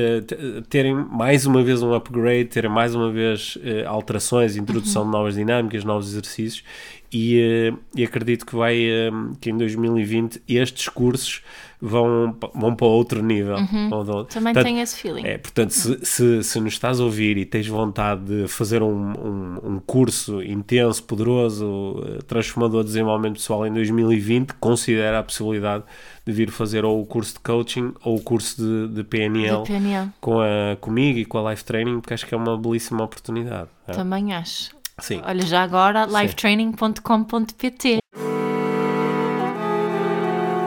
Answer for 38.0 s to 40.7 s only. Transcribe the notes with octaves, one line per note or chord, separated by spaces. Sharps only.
D#3 G3 B3 A4
F#4
G4
C#3 F3 A3 G#4
G4
F#4